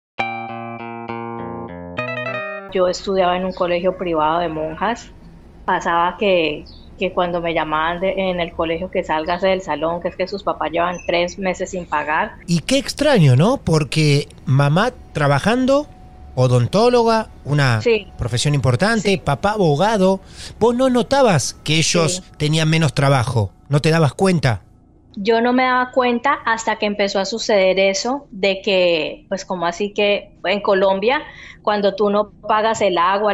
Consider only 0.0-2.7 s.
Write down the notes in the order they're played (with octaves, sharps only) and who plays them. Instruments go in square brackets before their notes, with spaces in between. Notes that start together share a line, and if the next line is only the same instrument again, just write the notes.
[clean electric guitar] A#2 G5
A#2
A#2
A#2
F2
F2
B2 D#5
E5
D#5
G3 E5
D#5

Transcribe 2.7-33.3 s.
yo estudiaba en un colegio privado de monjas, pasaba que, que cuando me llamaban en el colegio que salgas del salón, que es que sus papás llevan tres meses sin pagar. Y qué extraño, ¿no? Porque mamá trabajando, odontóloga, una profesión importante, papá abogado, vos no notabas que ellos tenían menos trabajo, no te dabas cuenta yo no me daba cuenta hasta que empezó a suceder eso de que, pues como así que en Colombia, cuando tú no pagas el agua,